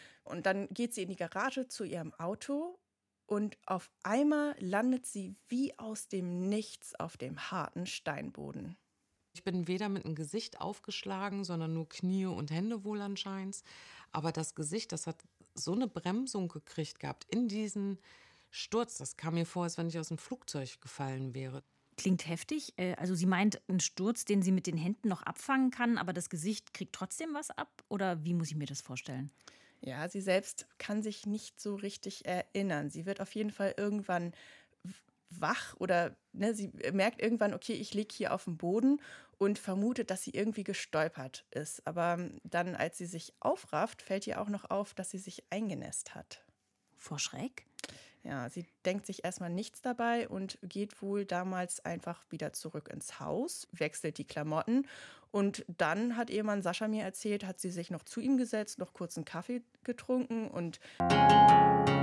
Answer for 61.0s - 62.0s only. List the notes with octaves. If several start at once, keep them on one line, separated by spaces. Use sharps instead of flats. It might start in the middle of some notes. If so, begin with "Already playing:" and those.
Already playing: F2 F4
C#3 G#3
G#3
F2
C#3